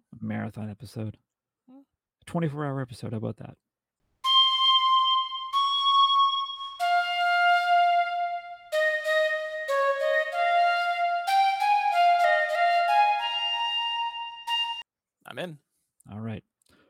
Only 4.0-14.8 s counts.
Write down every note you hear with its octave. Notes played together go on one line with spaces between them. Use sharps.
C6
C#6
F5
D#5
D#5
C#5
D#5
F5
G5
G#5
F5
F5
D#5
D#5
F5
G#5
A#5
A#5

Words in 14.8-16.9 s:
I'm in. All right.